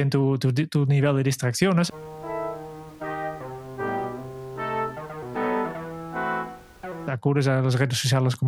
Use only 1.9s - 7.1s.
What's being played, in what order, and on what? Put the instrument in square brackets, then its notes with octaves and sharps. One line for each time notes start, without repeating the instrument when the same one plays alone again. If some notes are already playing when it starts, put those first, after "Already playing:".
Already playing: [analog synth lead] D#3
[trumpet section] E4 A4 E5
[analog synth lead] D#3 [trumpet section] D#4 G4 D#5 G5
[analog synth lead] C3
[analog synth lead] A2 [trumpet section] G3 B3 D#4 G4
[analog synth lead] B2
C3
[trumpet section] A3 D#4 A4
[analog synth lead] D#3
D#3
B2
[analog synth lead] G3 [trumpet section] B3 D#4 A4
[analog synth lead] F#3
G3
E3
E3
[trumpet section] A3 C4 F#4 B4 F#5
[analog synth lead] F#3
E3